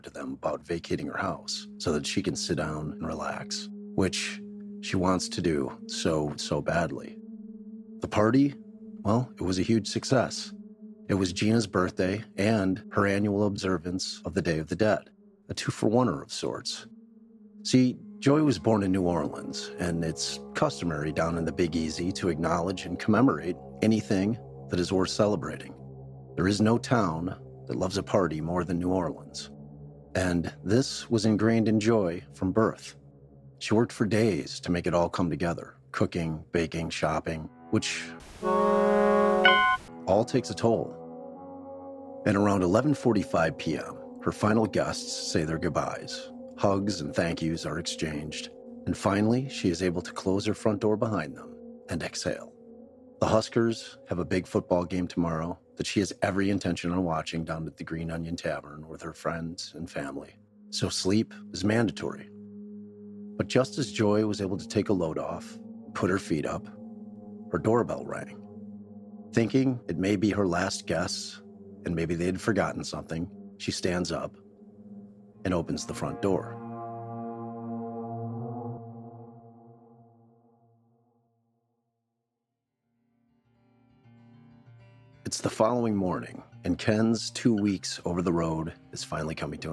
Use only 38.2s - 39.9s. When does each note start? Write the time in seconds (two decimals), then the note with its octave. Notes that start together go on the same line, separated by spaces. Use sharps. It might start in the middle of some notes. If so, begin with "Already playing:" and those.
38.43 F#3 G#3 F#4
39.45 F#5 C6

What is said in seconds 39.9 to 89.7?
all takes a toll. At around 11:45 p.m., her final guests say their goodbyes. Hugs and thank yous are exchanged, and finally she is able to close her front door behind them and exhale. The Huskers have a big football game tomorrow that she has every intention on watching down at the Green Onion Tavern with her friends and family. So sleep is mandatory. But just as Joy was able to take a load off, put her feet up, her doorbell rang. Thinking it may be her last guess and maybe they had forgotten something, she stands up and opens the front door. It's the following morning, and Ken's two weeks over the road is finally coming to